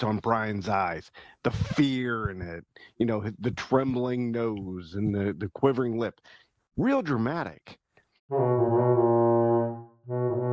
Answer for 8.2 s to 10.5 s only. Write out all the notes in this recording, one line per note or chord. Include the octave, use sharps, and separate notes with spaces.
C#3
B2
A#2
A#2
B2
A#2
B2
A#2
B2